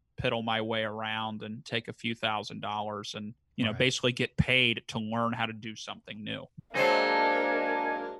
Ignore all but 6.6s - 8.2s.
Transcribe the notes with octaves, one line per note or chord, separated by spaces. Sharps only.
F#3 G#3 A#3 D4 D#4 A4 C5 G#5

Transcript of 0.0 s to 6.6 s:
piddle my way around and take a few thousand dollars and you know right. basically get paid to learn how to do something new.